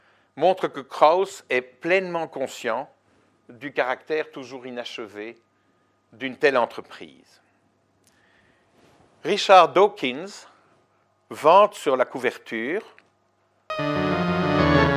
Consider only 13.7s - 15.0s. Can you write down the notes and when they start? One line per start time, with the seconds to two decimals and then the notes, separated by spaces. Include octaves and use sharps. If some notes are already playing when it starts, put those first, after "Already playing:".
Already playing: D#5
13.79 D3
13.96 F#2
14.11 F3
14.27 F#2
14.42 D3
14.59 E2 C#5
14.74 C#3 A4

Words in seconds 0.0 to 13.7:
montre que Krauss est pleinement conscient du caractère toujours inachevé d'une telle entreprise. Richard Dawkins vante sur la couverture